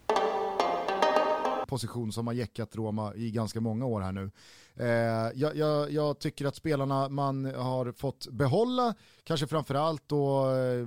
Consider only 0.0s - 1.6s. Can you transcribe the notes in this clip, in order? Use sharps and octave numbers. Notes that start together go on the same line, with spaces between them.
A3
G3
F3
G3
D#4
D#4
C4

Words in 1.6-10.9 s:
position som har jäckat Roma i ganska många år här nu. Eh, jag, jag, jag tycker att spelarna man har fått behålla, kanske framförallt då eh,